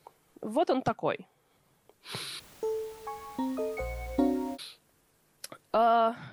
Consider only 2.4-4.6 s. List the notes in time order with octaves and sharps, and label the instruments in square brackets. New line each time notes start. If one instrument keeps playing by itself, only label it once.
[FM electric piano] A4
G#5 C#6
C4 A#5
A4 D#5 D#6
A#1 C5 F#5 C#7
C4 D4 F#4 C#5 F5 A#5